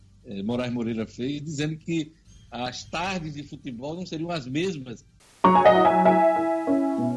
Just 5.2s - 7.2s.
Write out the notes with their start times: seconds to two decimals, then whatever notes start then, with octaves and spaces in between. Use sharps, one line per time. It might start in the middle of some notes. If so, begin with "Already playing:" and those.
5.44 F#3 A#5 C#6
5.55 G#5
5.65 D#5 F#5
5.75 E4
5.85 E5 G#5
6.05 E4 E5 G#5
6.36 E4
6.67 C#4
6.98 B2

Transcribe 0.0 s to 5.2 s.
uh, Moraes Moreira fez, dizendo que as tardes de futebol não seriam as mesmas